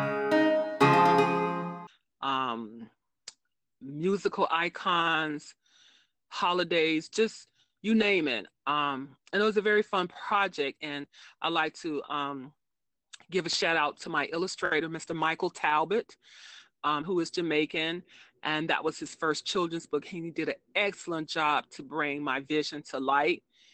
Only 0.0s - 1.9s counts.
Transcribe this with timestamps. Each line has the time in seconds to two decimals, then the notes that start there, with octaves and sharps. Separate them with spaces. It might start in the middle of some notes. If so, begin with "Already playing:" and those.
Already playing: C#3 G#3
0.31 D#4
0.80 C#3 F3 G#3 G#4
0.93 F4
1.05 F4
1.18 G#4